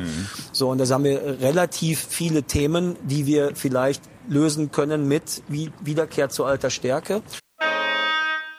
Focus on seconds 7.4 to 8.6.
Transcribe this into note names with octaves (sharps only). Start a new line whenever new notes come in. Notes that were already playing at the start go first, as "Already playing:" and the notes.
C#3 A3 C4 D#4 D#5